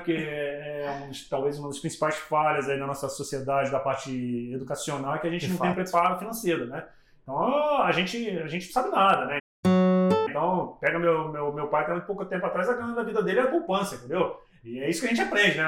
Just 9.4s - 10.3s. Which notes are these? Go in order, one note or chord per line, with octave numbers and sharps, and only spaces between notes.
F#3
A4